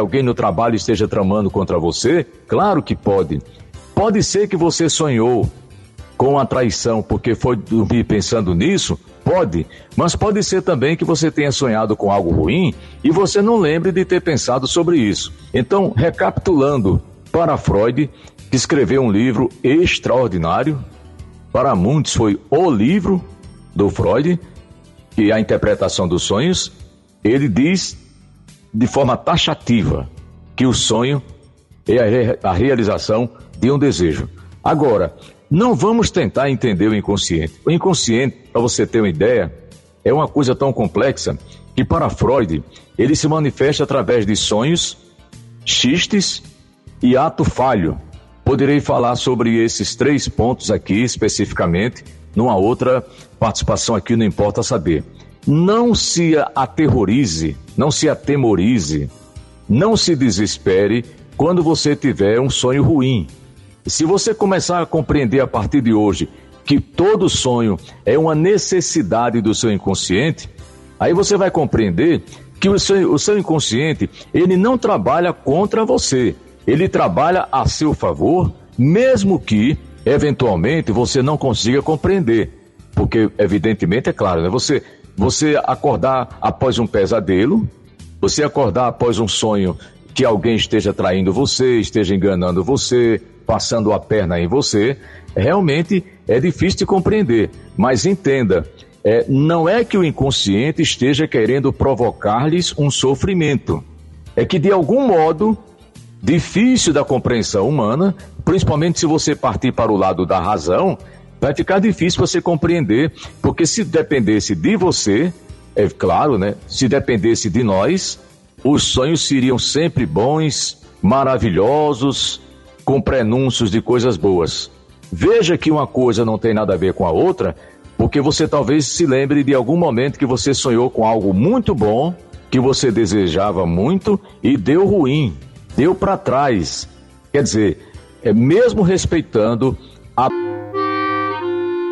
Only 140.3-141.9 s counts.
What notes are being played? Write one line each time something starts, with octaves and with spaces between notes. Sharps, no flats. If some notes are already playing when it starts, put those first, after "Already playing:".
Already playing: D4 F4
G#2
G#2 D#4 G4
G#2
D#4
G#2 D4 F4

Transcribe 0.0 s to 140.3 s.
alguém no trabalho esteja tramando contra você? Claro que pode. Pode ser que você sonhou com a traição porque foi dormir pensando nisso? Pode. Mas pode ser também que você tenha sonhado com algo ruim e você não lembre de ter pensado sobre isso. Então, recapitulando, para Freud, que escreveu um livro extraordinário, para muitos foi o livro do Freud, que é a interpretação dos sonhos, ele diz de forma taxativa que o sonho é a realização de um desejo. Agora, não vamos tentar entender o inconsciente. O inconsciente, para você ter uma ideia, é uma coisa tão complexa que para Freud ele se manifesta através de sonhos, xistes e ato falho. Poderei falar sobre esses três pontos aqui especificamente numa outra participação aqui, não importa saber. Não se aterrorize, não se atemorize, não se desespere quando você tiver um sonho ruim. Se você começar a compreender a partir de hoje que todo sonho é uma necessidade do seu inconsciente, aí você vai compreender que o seu, o seu inconsciente ele não trabalha contra você, ele trabalha a seu favor, mesmo que eventualmente você não consiga compreender, porque evidentemente é claro, né? Você você acordar após um pesadelo, você acordar após um sonho que alguém esteja traindo você, esteja enganando você, passando a perna em você, realmente é difícil de compreender. Mas entenda, é, não é que o inconsciente esteja querendo provocar-lhes um sofrimento. É que de algum modo, difícil da compreensão humana, principalmente se você partir para o lado da razão, vai ficar difícil você compreender, porque se dependesse de você, é claro, né? Se dependesse de nós, os sonhos seriam sempre bons, maravilhosos, com prenúncios de coisas boas. Veja que uma coisa não tem nada a ver com a outra, porque você talvez se lembre de algum momento que você sonhou com algo muito bom, que você desejava muito e deu ruim, deu para trás. Quer dizer, é mesmo respeitando a